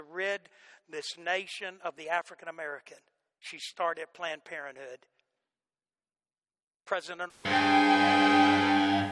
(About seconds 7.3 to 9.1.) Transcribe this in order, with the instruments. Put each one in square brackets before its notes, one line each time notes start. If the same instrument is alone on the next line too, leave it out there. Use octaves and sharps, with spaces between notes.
[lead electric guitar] G2 [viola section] G#3 G5 G#5 [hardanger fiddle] G#4 C5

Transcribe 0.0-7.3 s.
rid this nation of the African American. She started Planned Parenthood. President